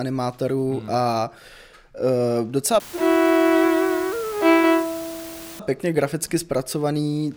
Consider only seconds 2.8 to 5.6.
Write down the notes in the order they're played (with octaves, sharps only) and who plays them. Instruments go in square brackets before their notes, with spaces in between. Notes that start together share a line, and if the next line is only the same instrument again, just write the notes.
[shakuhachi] F4
[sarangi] E4 [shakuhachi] F#4
[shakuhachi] A#4
A4
G#4
[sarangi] E4 [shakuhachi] G4
[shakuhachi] F#4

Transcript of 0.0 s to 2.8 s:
animátorů hmm. a Uh, docela